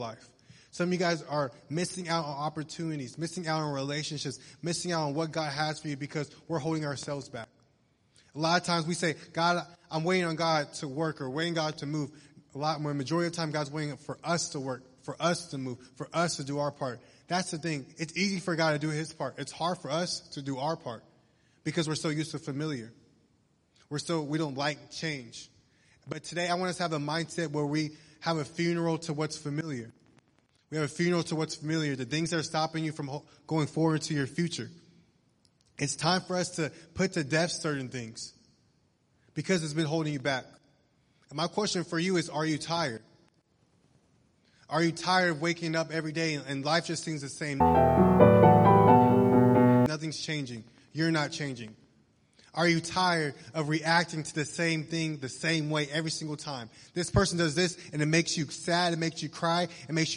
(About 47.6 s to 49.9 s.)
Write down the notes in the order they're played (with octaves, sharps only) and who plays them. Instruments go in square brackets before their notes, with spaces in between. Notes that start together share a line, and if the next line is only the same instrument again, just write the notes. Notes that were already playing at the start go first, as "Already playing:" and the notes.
Already playing: [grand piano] E2 F#5 A5
B2 E5 G5
F#3
A2 B4 D5
E3 F#5 A5
G3 G5 B5
B2 F#5 A5
G3
B2
B2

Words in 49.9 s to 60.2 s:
Nothing's changing. You're not changing. Are you tired of reacting to the same thing the same way every single time? This person does this and it makes you sad, it makes you cry, it makes